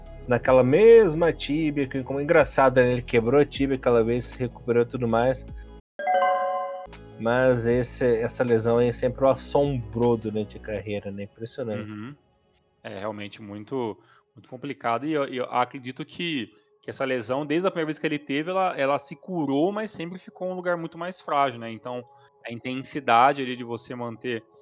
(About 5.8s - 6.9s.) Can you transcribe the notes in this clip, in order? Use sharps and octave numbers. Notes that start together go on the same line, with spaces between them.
D5
F#5
C#5
C6